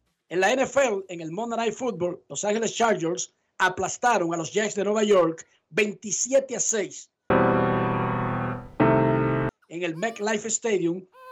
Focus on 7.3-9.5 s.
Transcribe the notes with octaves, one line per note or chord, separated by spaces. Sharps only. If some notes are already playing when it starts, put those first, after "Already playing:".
Already playing: E1 E2 B2 G3 C4
C2 C3 D#3 A3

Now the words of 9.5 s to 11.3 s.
en el MetLife Stadium.